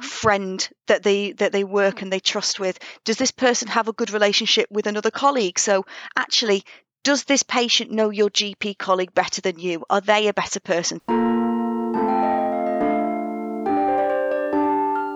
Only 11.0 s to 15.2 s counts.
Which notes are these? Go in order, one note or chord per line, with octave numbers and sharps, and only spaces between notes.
A#3 F4 A4 A#5
A3 C4 F4 A4 A5
G5
D#5
D#5
F5
D#5
A3 D4 F4 A4 F5
D4 G4 G5
D5
C5
D5
C5
D5
D4 G4 A5
A5
F6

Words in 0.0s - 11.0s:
mm-hmm. friend that they that they work and they trust with? Does this person have a good relationship with another colleague? So, actually, does this patient know your GP colleague better than you? Are they a better person